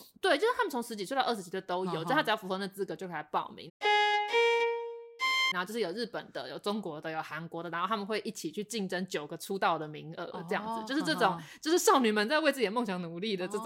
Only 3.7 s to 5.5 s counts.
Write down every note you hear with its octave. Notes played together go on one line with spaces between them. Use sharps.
G#4
A#4
C6